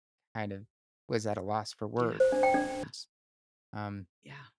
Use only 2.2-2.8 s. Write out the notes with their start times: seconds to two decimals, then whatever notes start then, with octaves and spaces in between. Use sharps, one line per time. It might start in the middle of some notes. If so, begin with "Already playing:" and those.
Already playing: C5
2.32 D4
2.43 G5
2.54 D4